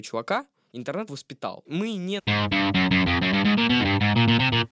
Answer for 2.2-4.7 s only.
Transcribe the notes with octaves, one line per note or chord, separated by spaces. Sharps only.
G#2
G2
F#2
F#2
F2
F#2
G2
G#2
A#2
B2
G#2
G2
G#2
A#2
A#2
C3
A#2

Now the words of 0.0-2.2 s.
чувака интернет воспитал. Мы не